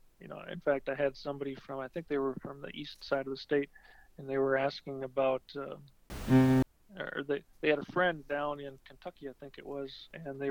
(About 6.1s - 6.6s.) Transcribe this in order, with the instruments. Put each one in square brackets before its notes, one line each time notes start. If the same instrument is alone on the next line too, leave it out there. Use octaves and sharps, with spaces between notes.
[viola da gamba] C3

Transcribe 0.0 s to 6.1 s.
you know, in fact, I had somebody from I think they were from the east side of the state and they were asking about, uh,